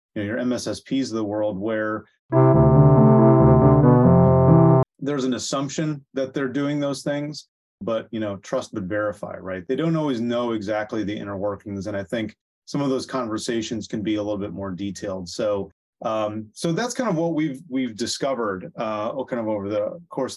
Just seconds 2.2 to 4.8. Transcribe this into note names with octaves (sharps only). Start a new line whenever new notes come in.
C3 E4
D2 C3
D3
A3
E4
D2
D3
B2 B3
F2 C3
F2
E3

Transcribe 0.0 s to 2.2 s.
you know, your MSSPs of the world where